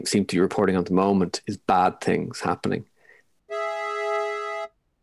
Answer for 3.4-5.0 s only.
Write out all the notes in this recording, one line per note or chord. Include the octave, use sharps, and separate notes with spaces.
G#4 E5